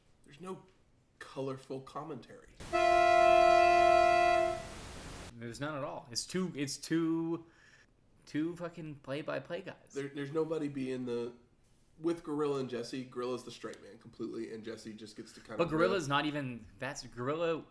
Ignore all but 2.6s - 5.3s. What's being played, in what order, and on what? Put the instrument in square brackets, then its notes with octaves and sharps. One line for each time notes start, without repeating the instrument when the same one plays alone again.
[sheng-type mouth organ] F4 E5